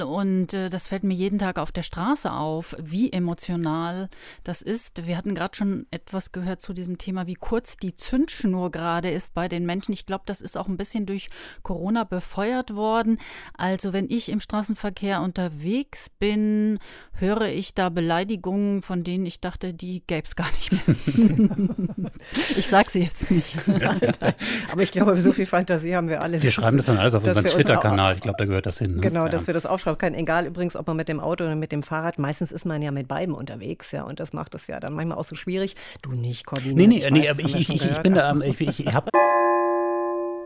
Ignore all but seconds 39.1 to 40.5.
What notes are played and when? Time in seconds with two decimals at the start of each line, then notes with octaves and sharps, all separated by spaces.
39.14 F4 D5 G#5